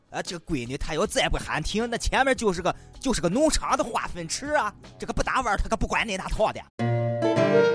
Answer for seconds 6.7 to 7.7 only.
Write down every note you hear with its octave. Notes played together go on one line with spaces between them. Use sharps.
A#2
E4 A4
D3 E3 G3 E5
A#4